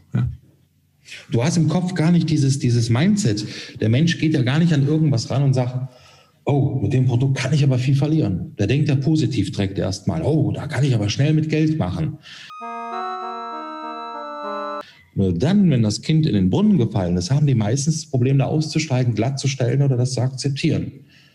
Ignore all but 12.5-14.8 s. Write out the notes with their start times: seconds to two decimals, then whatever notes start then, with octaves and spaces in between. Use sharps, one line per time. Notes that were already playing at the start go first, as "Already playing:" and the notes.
Already playing: D#6
12.61 A#3
12.92 F#4 E6
13.22 A#3
13.52 D#4
13.83 A#3
14.14 D4
14.43 G#3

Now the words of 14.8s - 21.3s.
Nur dann, wenn das Kind in den Brunnen gefallen ist, haben die meistens das Problem, da auszusteigen, glatt zu stellen oder das zu akzeptieren.